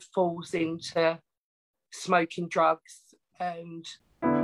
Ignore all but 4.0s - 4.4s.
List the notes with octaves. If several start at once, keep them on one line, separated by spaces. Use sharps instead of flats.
D3 B3 E4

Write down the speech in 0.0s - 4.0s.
falls into smoking drugs and,